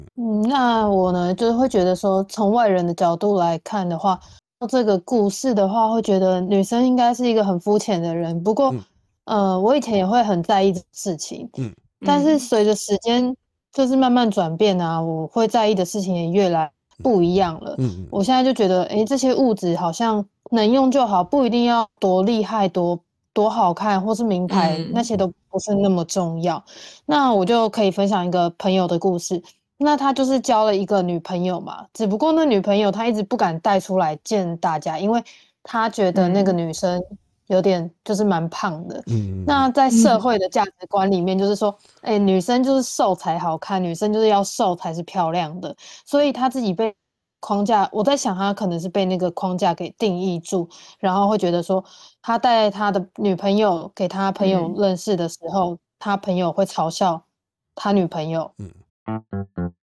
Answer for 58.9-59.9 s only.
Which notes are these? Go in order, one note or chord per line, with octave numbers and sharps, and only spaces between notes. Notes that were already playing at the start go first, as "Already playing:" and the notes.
A2
G2
F2